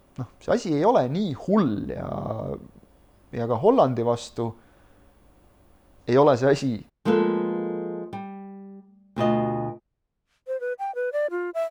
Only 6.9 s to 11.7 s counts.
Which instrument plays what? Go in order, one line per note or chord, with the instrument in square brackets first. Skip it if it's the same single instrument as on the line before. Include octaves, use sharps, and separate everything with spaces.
[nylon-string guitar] F3 G#3 A#3 A4 B4
G3
D2 B2 F4 D#5
[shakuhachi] C5
B4
G5
B4
D5
F4
E5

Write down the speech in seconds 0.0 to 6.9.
noh, see asi ei ole nii hull ja, ja ka Hollandi vastu ei ole see asi